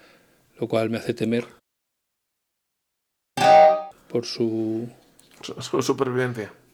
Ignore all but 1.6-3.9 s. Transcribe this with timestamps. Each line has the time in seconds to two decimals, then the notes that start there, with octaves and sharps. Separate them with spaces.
3.37 G4
3.41 F#3
3.44 D#4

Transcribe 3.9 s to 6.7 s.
por su, su supervivencia.